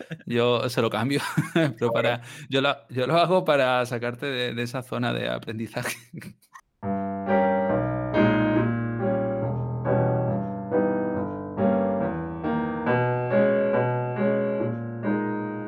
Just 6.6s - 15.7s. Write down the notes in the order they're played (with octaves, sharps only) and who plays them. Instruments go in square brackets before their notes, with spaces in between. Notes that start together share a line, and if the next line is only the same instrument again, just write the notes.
[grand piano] G2
G3 C#4 G4 A#4
B1
A#2 G#3 D#4 G#4
A#2
G3 C#4
E1
E2 B2 G3 C#4
G2
E3 G3 B3 D#4
G1
G2 G3 A#3 C#4
E2
D#3 A#3
B2
G#3 C#4
B2
G#3 C#4
A#2
G#3 D#4 A#4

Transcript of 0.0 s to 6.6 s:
Yo se lo cambio, pero para yo lo, yo lo hago para sacarte de, esa zona de aprendizaje.